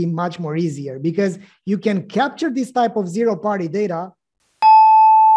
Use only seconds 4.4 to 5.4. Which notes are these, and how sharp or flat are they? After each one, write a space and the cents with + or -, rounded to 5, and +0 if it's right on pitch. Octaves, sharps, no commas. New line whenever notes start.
A5 -10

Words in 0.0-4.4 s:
much more easier because you can capture this type of zero party data.